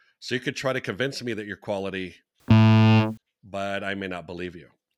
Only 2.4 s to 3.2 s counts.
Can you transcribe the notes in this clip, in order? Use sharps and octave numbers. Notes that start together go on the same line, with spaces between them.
A2